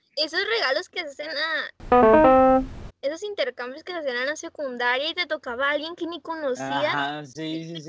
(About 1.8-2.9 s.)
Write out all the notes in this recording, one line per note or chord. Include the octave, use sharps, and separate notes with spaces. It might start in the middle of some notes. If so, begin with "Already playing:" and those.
B3
A3
D#4
C4